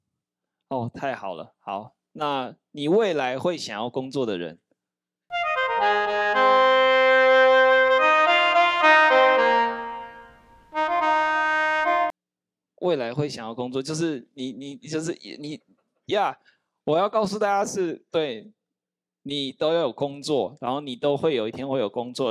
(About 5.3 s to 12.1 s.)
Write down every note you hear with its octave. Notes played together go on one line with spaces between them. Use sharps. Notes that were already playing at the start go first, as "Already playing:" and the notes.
F5
D#5
C5
A#4
G#3 G#4
G#3 G#4
C4 C5
C5
D#4 D#5
F4 F5
F4 F5
D#4 D#5
C4 C5
A#3 A#4
D#4
F4
D#4
F4